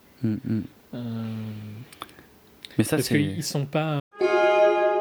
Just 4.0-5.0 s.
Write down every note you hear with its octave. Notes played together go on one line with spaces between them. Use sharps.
F4 F#4 G#4 D#5